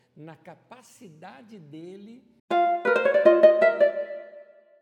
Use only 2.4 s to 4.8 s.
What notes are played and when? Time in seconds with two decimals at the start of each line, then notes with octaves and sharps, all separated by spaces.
2.50 F4 F5
2.85 A#4 B4
2.96 C5
3.05 C#5
3.14 D5
3.25 F4 D#5
3.43 D#5
3.61 A#4 E5
3.80 D5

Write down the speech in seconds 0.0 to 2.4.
na capacidade dele